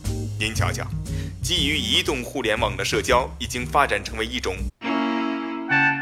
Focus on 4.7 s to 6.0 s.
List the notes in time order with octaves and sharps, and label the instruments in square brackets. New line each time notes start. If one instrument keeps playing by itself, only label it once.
[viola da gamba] A#3 C#4 E4
[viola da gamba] C#3 [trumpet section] F#5 G5 A5